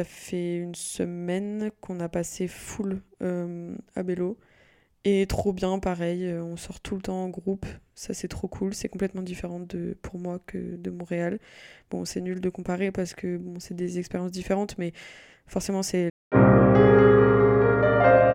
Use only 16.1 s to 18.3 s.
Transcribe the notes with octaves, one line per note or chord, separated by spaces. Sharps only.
C2 A#2 G3 C4 D#4 A#4
G#4
A#4
G#4
A#4
G#4
A#4
A#4 D5
F5
C5 D#5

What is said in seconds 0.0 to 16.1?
fait une semaine qu'on a passé full euh, à Bélo. Et trop bien, pareil, euh, on sort tout le temps en groupe, ça c'est trop cool, c'est complètement différent de, pour moi que de Montréal. Bon, c'est nul de comparer parce que bon, c'est des expériences différentes, mais forcément c'est